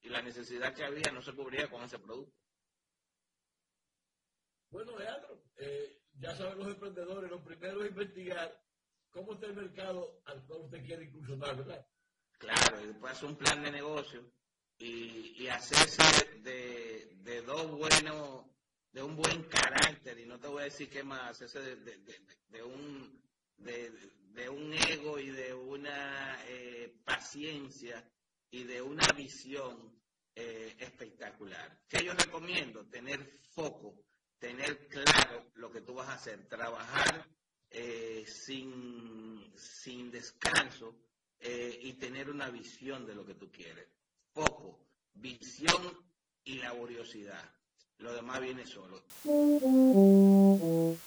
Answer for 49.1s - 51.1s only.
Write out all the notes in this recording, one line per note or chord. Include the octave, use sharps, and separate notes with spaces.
D4
C4
G3
E3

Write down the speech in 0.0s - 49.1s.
Y la necesidad que había no se cubría con ese producto. Bueno, Leandro, eh, ya saben los emprendedores, lo primero es investigar cómo está el mercado al cual usted quiere incursionar, ¿verdad? Claro, y después hacer un plan de negocio y, hacerse de, dos buenos, de un buen carácter, y no te voy a decir qué más, hacerse de, de un, de, un ego y de una eh, paciencia y de una visión eh, espectacular. ¿Qué yo recomiendo? Tener foco, tener claro lo que tú vas a hacer, trabajar eh, sin, sin descanso eh, y tener una visión de lo que tú quieres. Poco, visión y laboriosidad. Lo demás viene solo.